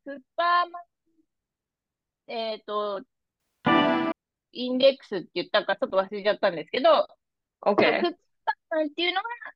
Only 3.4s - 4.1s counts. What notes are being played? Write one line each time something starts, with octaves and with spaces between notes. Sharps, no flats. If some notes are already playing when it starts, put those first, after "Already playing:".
B3 D4 E4 G4 D5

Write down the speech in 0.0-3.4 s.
クッパーマン、えっと、